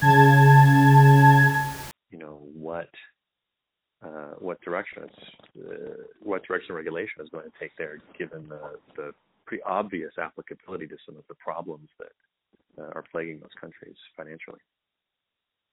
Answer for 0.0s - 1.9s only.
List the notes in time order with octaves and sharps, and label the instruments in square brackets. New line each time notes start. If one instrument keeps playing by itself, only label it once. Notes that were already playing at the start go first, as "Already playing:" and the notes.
[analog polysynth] C#3 A5 G#6